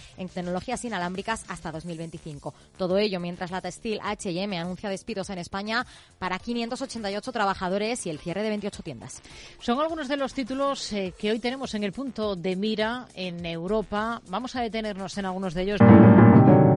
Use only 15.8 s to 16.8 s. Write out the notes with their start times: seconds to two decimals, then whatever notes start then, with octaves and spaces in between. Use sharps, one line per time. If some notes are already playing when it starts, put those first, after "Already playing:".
Already playing: G2 A#2
15.89 F#2 A2
16.03 F#2 A2
16.18 G2 A#2
16.33 C3 D#3
16.47 D3 F#3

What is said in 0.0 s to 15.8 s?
en tecnologías inalámbricas hasta 2025. Todo ello mientras la textil H&M anuncia despidos en España para 588 trabajadores y el cierre de 28 tiendas. Son algunos de los títulos eh, que hoy tenemos en el punto de mira en Europa. Vamos a detenernos en algunos de ellos.